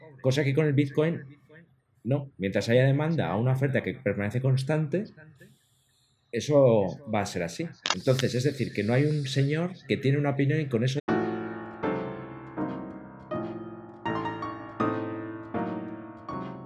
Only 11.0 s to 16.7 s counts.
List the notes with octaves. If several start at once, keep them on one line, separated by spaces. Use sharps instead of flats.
A1 A2 F3 A3 F#4
C#2 C3 F#3 C4 A4
C2 C3 F#3 A#3 D#4
A1 A2 F3 D#5
A1 A2 A3 A#5
C6
A#5
C#6
A2 A3 C4 D#4 D#6
A2 F#3 A#3 D#4
C#2 C3 F#3 C#6